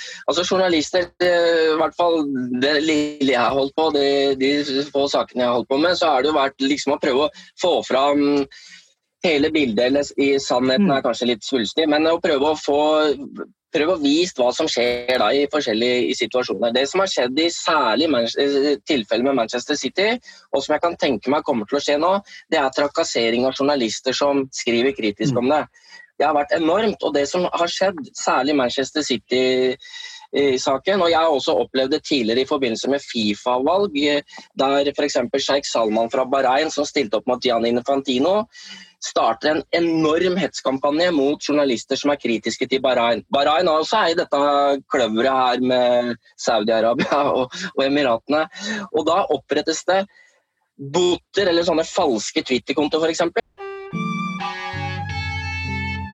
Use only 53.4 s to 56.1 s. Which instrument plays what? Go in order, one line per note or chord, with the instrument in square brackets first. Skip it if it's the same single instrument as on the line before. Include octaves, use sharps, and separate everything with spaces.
[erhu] G4
[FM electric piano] E3 F#3 A3 [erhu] D6
[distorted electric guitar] F#3 [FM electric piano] G5 B5 D6 [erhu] G#5
[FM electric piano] G2 D3
[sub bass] F2 [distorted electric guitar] A4
[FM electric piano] C3 G3 [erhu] A5